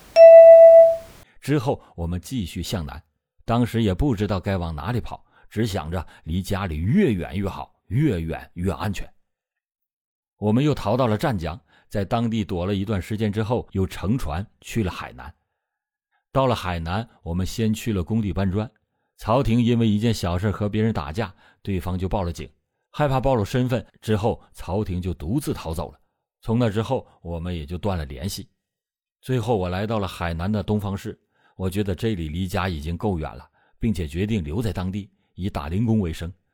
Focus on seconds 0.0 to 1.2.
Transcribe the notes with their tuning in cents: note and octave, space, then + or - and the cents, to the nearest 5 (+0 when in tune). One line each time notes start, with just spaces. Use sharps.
E5 +5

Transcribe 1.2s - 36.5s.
之后我们继续向南，当时也不知道该往哪里跑，只想着离家里越远越好，越远越安全。我们又逃到了湛江，在当地躲了一段时间之后，又乘船去了海南。到了海南，我们先去了工地搬砖。曹婷因为一件小事和别人打架，对方就报了警，害怕暴露身份，之后曹婷就独自逃走了。从那之后，我们也就断了联系。最后，我来到了海南的东方市，我觉得这里离家已经够远了，并且决定留在当地以打零工为生，